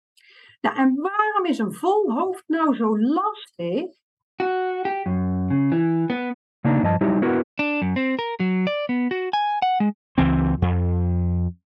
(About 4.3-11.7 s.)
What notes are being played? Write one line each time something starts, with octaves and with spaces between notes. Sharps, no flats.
F#4
G4
F#2
C#3
E3
B3
C#3 A#3 D4 D#4
G2 F3 D#5 A5
F#3 G3 D#4 E4 G4
B3 E4 F#4 A#4 B4
D4
F#2
C4
A#4
F#3
D5
B3
F#4
G#5
F#5
G#3
C#2 E3 C4
F2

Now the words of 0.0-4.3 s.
Nou, en waarom is een vol hoofd nou zo lastig?